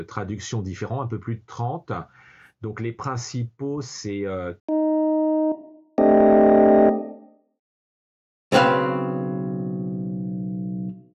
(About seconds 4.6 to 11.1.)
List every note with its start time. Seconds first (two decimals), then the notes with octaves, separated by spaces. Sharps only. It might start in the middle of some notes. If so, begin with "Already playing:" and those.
4.69 D#4
5.98 A3 C4 D4 G4 D#5
8.52 B1 C#3 C4 B4 F5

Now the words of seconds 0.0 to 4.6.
traduction différents, un peu plus de 30. Donc les principaux, c'est euh,